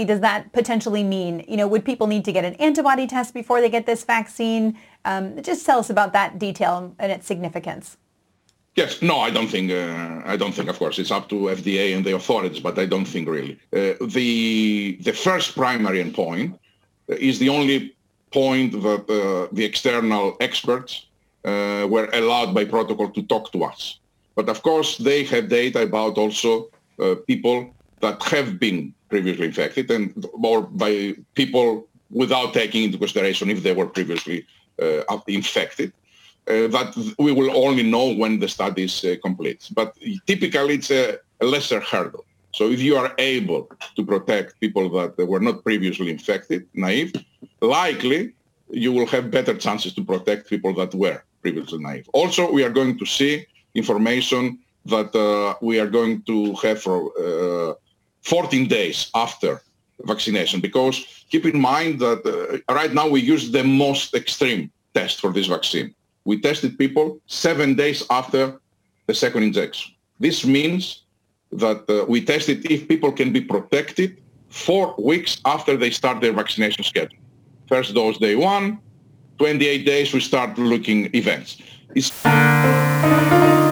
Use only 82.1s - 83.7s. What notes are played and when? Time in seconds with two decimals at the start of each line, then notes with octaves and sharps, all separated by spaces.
82.25 D3 A#3
82.64 C4
83.03 D#4
83.11 D4
83.18 D#4
83.31 F4
83.42 D#4